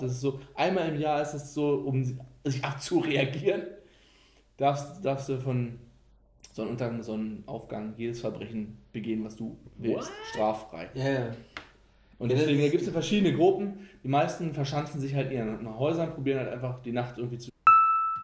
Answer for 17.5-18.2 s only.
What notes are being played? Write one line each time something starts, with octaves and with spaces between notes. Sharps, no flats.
E6